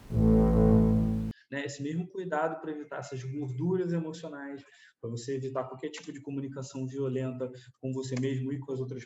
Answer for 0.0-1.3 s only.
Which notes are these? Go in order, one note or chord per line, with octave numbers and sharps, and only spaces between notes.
A1 A2